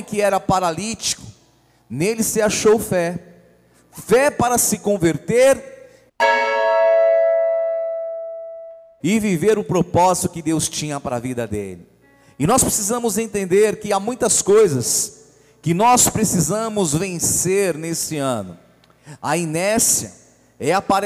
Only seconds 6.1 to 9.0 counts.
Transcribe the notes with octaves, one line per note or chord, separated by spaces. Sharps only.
A4 C#5 E5 A#5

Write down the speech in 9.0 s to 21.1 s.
e viver o propósito que Deus tinha para a vida dele. E nós precisamos entender que há muitas coisas que nós precisamos vencer nesse ano. A inércia, é a,